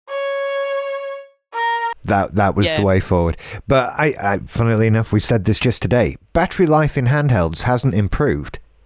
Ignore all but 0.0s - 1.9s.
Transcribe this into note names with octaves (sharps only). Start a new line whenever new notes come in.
C#5
A#4